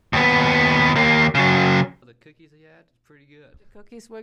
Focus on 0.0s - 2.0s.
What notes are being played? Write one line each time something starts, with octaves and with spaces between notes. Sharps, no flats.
D#2 B3
D#2 A#3
C#3 F#3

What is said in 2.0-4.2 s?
the cookies he had was pretty good. The cookies were